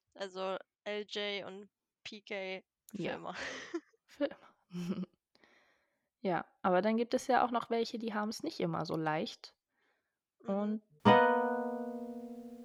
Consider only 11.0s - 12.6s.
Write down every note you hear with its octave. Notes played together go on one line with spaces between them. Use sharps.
A#3 B3 D#5 F#5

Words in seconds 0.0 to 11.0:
Also, LJ und PK für Ja, immer. für immer. Ja, aber dann gibt es ja auch noch welche, die haben's nicht immer so leicht. Mhm. Und